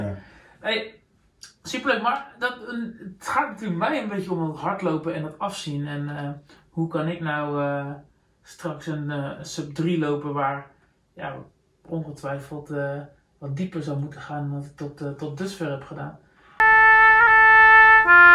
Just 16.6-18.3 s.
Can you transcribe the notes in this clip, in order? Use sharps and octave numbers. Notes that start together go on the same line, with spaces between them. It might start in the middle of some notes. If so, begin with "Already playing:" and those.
Already playing: A4
A#4
A4
F4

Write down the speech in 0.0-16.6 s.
Ja. Hey, superleuk, maar dat, het gaat natuurlijk mij een beetje om het hardlopen en het afzien. En eh, hoe kan ik nou straks een sub 3 lopen waar ja, ongetwijfeld wat dieper zou moeten gaan dan ik tot, tot dusver heb gedaan.